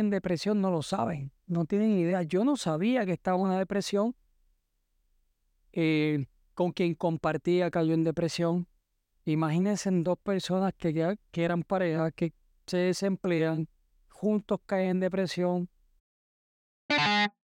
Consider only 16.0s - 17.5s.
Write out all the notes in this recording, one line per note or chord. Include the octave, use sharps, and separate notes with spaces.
D4
D3
G#3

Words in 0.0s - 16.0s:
en depresión no lo saben, no tienen idea. Yo no sabía que estaba en una depresión. Eh, con quien compartía cayó en depresión. Imagínense dos personas que, que eran pareja, que se desemplean, juntos caen en depresión.